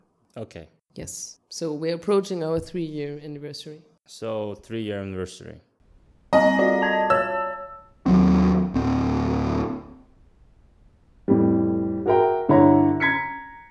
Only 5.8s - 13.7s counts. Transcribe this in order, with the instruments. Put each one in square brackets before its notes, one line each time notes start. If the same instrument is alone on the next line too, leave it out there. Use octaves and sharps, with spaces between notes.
[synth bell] G3 C4 A#5 [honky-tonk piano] D#5
[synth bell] F4 F#4 D5
A5 G#6
[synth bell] C#5 [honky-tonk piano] E6
[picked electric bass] D#2 F#3 C4
D1 C4
[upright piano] F2 A2 E3 G3
F#4 G#4 A#4 E5 G5
G2 D3 E4 C#5 A#5
A#5 G#6 B6 C#7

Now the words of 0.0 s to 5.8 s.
Okay. Yes. So we're approaching our three year anniversary. So three year anniversary.